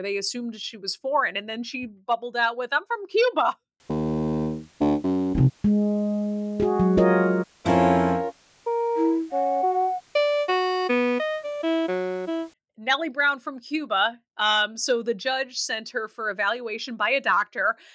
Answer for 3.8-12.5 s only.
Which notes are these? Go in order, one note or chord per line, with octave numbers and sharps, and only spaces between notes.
D#2
D2
F#2
G#1 C3 F3
G#3
F#4 G#4
F#3
F4 F#4 A#4 C#5 D#5
F2 F3 C#4 E4 F4 A#4 C#5
A#4
E4
C#4 F#5
F#4
D5
F#4
B3
D#5
D5
E4
F#3
E4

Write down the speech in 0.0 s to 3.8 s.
They assumed she was foreign and then she bubbled out with i'm from cuba.